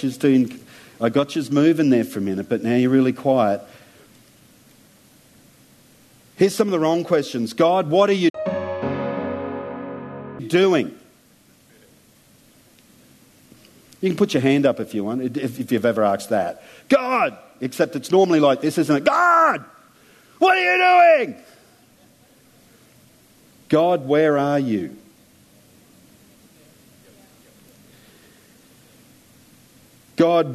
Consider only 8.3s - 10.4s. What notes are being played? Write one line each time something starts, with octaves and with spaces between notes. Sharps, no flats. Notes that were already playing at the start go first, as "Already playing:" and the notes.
D#5
F#2 C#5
C#3 G#3 B3
F#2